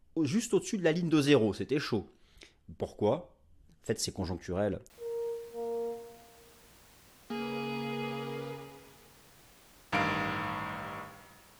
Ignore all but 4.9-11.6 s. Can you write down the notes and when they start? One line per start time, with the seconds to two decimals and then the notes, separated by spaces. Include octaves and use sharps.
5.00 A#4
5.53 A#3
7.30 C#3 A#3 G#4 A#4 B4
9.92 A1 G2 D#3 F5 D7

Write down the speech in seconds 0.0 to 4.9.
juste au-dessus de la ligne de zéro, c'était chaud. Pourquoi? En fait, c'est conjoncturel.